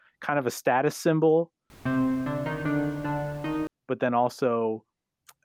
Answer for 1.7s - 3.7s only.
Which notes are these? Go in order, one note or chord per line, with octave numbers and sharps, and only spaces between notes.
C3 C4
D3 D4
D#3 D#4
D3 D4
D3 D4
D#3 D#4